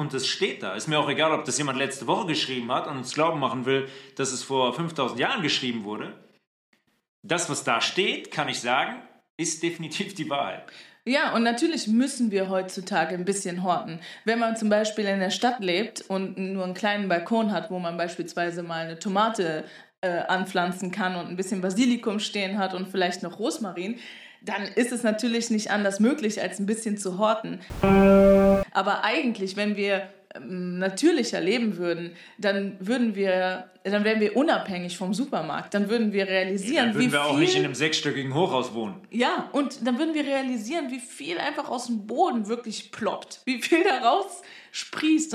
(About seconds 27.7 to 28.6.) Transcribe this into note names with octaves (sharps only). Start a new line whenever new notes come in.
G3